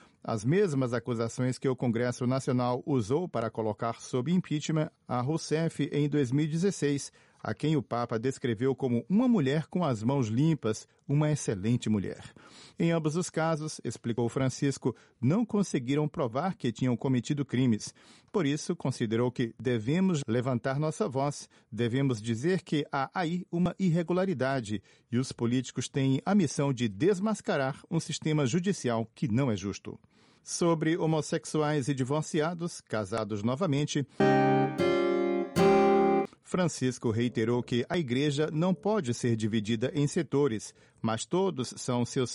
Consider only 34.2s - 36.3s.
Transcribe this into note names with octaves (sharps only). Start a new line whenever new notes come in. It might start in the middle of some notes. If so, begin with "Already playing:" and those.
Already playing: C#3 G#3 D#4 G4
G3 C#4 F4
F3 G#3 C#4 G4